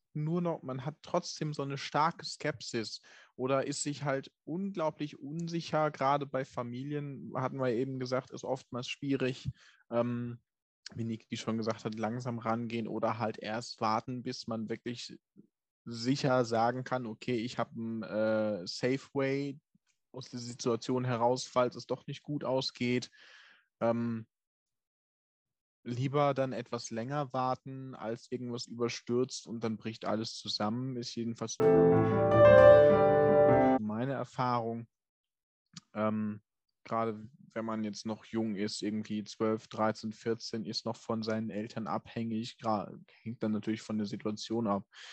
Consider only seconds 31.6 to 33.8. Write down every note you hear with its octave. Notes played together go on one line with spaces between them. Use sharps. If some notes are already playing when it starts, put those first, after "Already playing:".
Already playing: C3 E3 A3 A4
E3 A3
A2
G3
A2 D5
C5
G3
D5
D3
G3
D3
G3
C3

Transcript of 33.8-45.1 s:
meine Erfahrung. Ähm, Gerade wenn man jetzt noch jung ist, irgendwie 12, 13, 14, ist noch von seinen Eltern abhängig, hängt dann natürlich von der Situation ab.